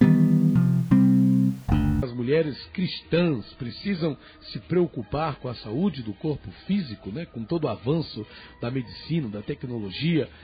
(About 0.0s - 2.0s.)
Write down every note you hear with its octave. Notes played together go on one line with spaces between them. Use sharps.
D#3 E3 G3 B3
C3 F3
C3 G3 C4
F#1 D2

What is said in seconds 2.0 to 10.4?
As mulheres cristãs precisam se preocupar com a saúde do corpo físico, né? com todo o avanço da medicina, da tecnologia.